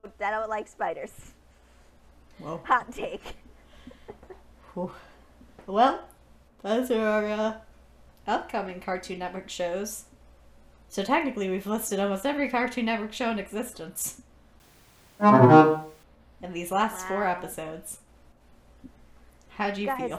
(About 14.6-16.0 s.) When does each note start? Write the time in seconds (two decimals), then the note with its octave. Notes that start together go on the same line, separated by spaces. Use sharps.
15.22 G#3
15.30 C3
15.39 B2
15.47 D#3